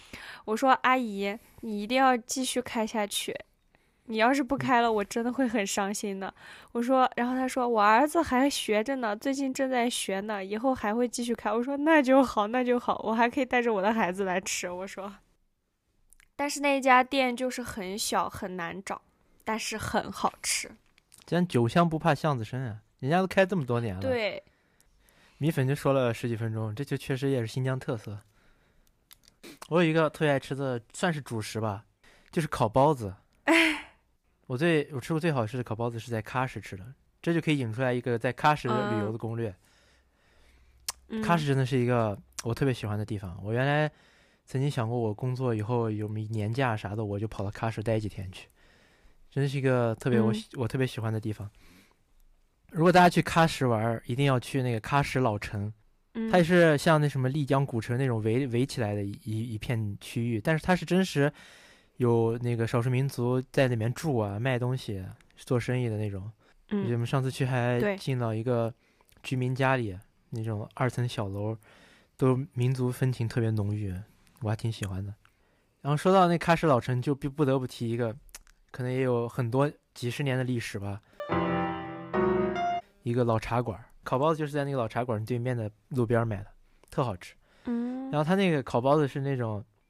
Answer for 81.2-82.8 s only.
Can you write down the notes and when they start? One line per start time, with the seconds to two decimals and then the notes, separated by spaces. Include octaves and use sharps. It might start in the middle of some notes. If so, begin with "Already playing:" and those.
Already playing: D5
81.29 F2 C3 E3
82.13 C#2 B2 F#3 D#5
82.56 F5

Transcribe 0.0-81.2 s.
我说：“阿姨，你一定要继续开下去，你要是不开了，我真的会很伤心的。”我说，然后他说：“我儿子还学着呢，最近正在学呢，以后还会继续开。”我说：“那就好，那就好，我还可以带着我的孩子来吃。”我说。但是那家店就是很小，很难找。但是很好吃。咱酒香不怕巷子深啊，人家都开这么多年了。，对，米粉就说了十几分钟，这就确实也是新疆特色。我有一个特别爱吃的，算是主食吧，就是烤包子。我最我吃过最好吃的烤包子是在喀什吃的，这就可以引出来一个在喀什旅游的攻略。嗯、喀什真的是一个我特别喜欢的地方。我原来曾经想过，我工作以后有没年假啥的，我就跑到喀什待几天去。真是一个特别我、嗯我特别喜欢的地方。如果大家去喀什玩儿，一定要去那个喀什老城，嗯、它也是像那什么丽江古城那种围围起来的一一一片区域，但是它是真实有那个少数民族在里面住啊、卖东西、做生意的那种。我嗯们上次去还进到一个居民家里，那种二层小楼，都民族风情特别浓郁，我还挺喜欢的。然后说到那喀什老城，就必不得不提一个，可能也有很多几十年的历史吧，